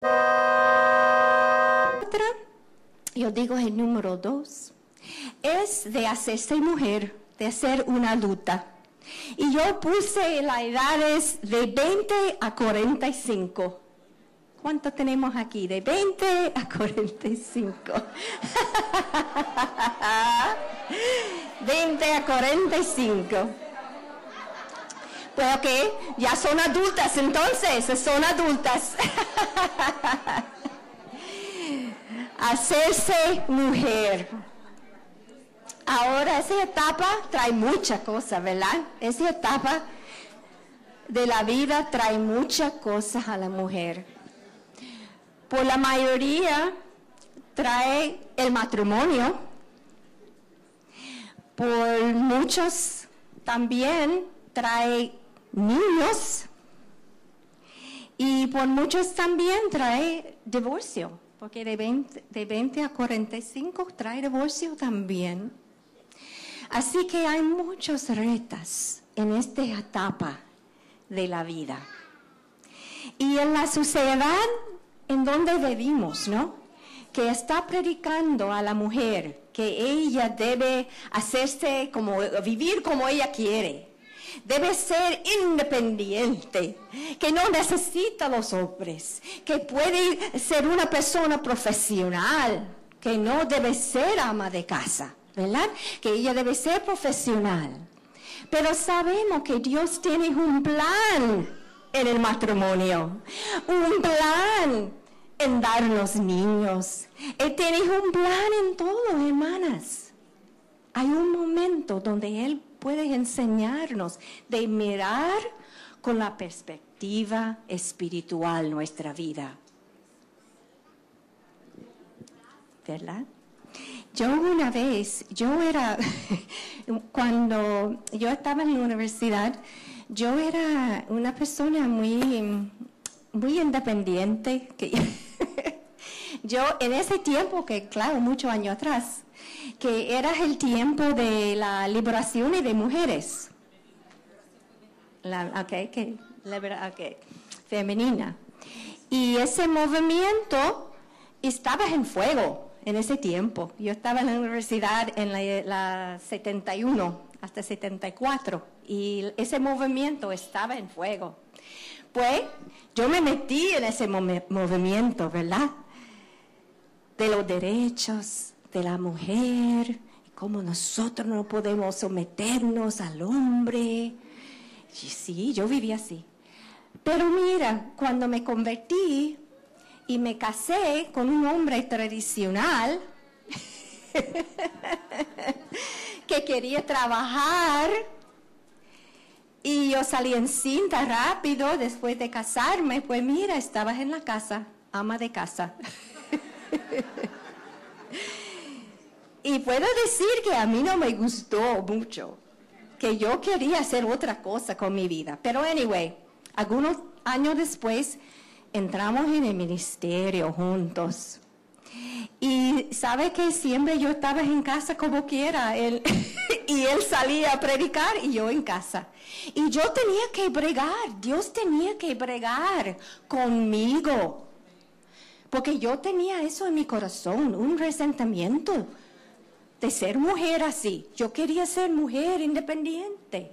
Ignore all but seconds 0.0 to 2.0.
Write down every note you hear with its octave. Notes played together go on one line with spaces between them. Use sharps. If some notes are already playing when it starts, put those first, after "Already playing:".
B3 C5 D#5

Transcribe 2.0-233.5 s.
otra, yo digo el número dos, es de hacerse mujer, de ser una adulta. Y yo puse las edades de 20 a 45. ¿Cuánto tenemos aquí? De 20 a 45. 20 a 45. Pues ok, ya son adultas entonces, son adultas. Hacerse mujer. Ahora esa etapa trae muchas cosas, ¿verdad? Esa etapa de la vida trae muchas cosas a la mujer. Por la mayoría trae el matrimonio. Por muchos también trae niños y por muchos también trae divorcio, porque de 20, de 20 a 45 trae divorcio también. Así que hay muchos retos en esta etapa de la vida. Y en la sociedad en donde vivimos, ¿no? Que está predicando a la mujer que ella debe hacerse como, vivir como ella quiere debe ser independiente, que no necesita los hombres, que puede ser una persona profesional, que no debe ser ama de casa, ¿verdad? Que ella debe ser profesional. Pero sabemos que Dios tiene un plan en el matrimonio, un plan en darnos niños. Él tiene un plan en todo, hermanas. Hay un momento donde Él puede enseñarnos de mirar con la perspectiva espiritual nuestra vida. ¿Verdad? Yo una vez, yo era, cuando yo estaba en la universidad, yo era una persona muy, muy independiente. Que yo en ese tiempo, que claro, muchos años atrás, que era el tiempo de la liberación de mujeres. La, que, femenina. Y ese movimiento estaba en fuego en ese tiempo. Yo estaba en la universidad en la, 71 hasta 74 y ese movimiento estaba en fuego. Pues yo me metí en ese movimiento, ¿verdad? De los derechos de la mujer, cómo nosotros no podemos someternos al hombre. Y sí, yo viví así. Pero mira, cuando me convertí, y me casé con un hombre tradicional que quería trabajar y yo salí en cinta rápido después de casarme, pues mira, estabas en la casa, ama de casa. y puedo decir que a mí no me gustó mucho, que yo quería hacer otra cosa con mi vida. Pero anyway, algunos años después entramos en el ministerio juntos. Y sabe que siempre yo estaba en casa como quiera, él, y él salía a predicar y yo en casa. Y yo tenía que bregar, Dios tenía que bregar conmigo. Porque yo tenía eso en mi corazón, un resentimiento de ser mujer así. Yo quería ser mujer independiente.